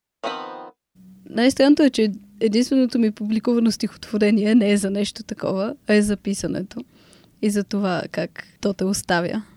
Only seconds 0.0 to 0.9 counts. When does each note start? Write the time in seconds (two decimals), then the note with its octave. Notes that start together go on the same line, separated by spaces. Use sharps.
0.24 D#3 F3 B3 C4 B4